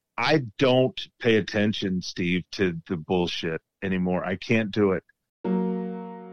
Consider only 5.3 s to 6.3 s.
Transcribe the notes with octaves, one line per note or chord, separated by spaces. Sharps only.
F#3 A#3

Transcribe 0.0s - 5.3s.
I don't pay attention, Steve, to the bullshit anymore. I can't do it.